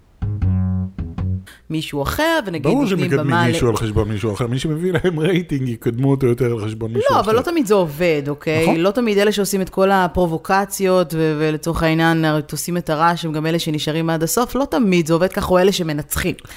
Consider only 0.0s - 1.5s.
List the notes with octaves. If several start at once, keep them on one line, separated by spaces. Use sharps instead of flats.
G#2
F#2
E2
F#2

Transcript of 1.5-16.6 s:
מישהו אחר, ונגיד ברור שמקדמים במה ל- מישהו על חשבון מישהו אחר, מי שמביא להם רייטינג יקדמו אותו יותר על חשבון מישהו אחר. לא, אבל לא תמיד זה עובד, אוקיי? נכון. לא תמיד אלה שעושים את כל הפרובוקציות, ולצורך העניין עושים את הרעש, הם גם אלה שנשארים עד הסוף, לא תמיד זה עובד ככה, או אלה שמנצחים.